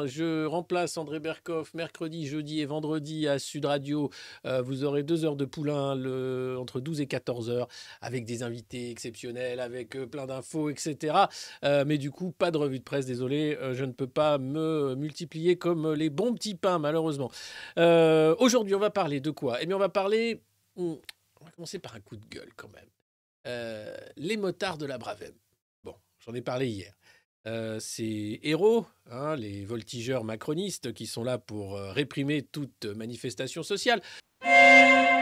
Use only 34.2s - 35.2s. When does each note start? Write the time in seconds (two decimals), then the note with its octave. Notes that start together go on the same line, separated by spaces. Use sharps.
34.44 C4 C5 C#5 F5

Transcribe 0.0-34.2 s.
Je remplace André Berkoff mercredi, jeudi et vendredi à Sud Radio. Euh, vous aurez deux heures de poulain entre 12 et 14 heures avec des invités exceptionnels, avec plein d'infos, etc. Mais du coup, pas de revue de presse. Désolé, je ne peux pas me multiplier comme les bons petits pains, malheureusement. Aujourd'hui, on va parler de quoi? Eh bien, on va parler. On va commencer par un coup de gueule quand même. Euh, les motards de la Bravem. Bon, j'en ai parlé hier. Euh, ces héros, hein, les voltigeurs macronistes qui sont là pour euh, réprimer toute manifestation sociale,